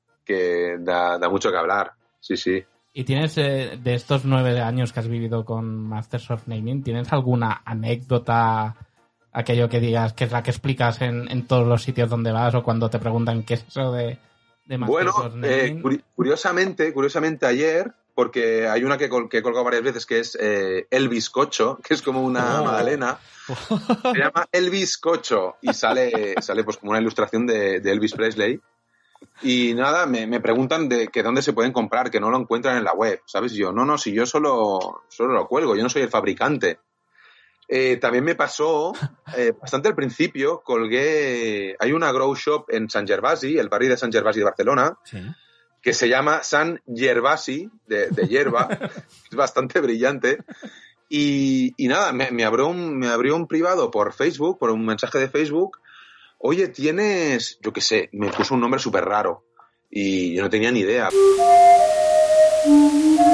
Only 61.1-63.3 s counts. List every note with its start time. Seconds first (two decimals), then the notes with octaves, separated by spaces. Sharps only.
61.13 G4
61.38 F5
61.79 D#5
62.65 D4
62.99 D#4
63.17 F5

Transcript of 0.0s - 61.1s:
que da, da mucho que hablar. Sí, sí. Y tienes, eh, de estos nueve años que has vivido con Masters of Naming, ¿tienes alguna anécdota, aquello que digas, que es la que explicas en, en todos los sitios donde vas o cuando te preguntan qué es eso de, de Bueno, eh, curiosamente, curiosamente ayer, porque hay una que, col- que he colgado varias veces que es eh, el bizcocho, que es como una Oh. magdalena. Se llama El bizcocho y sale, sale pues como una ilustración de, de Elvis Presley. Y nada, me, me preguntan de que dónde se pueden comprar, que no lo encuentran en la web, ¿sabes? Y yo, no, no, si yo solo, solo lo cuelgo, yo no soy el fabricante. Eh, también me pasó, eh, bastante al principio, colgué, hay una grow shop en San Gervasi, el barrio de San Gervasi de Barcelona, Sí. que se llama San Gervasi, de, de hierba, es bastante brillante. Y, y nada, me, me abrió un, me abrió un privado por Facebook, por un mensaje de Facebook. Oye, tienes, yo qué sé, me puso un nombre súper raro. Y yo no tenía ni idea.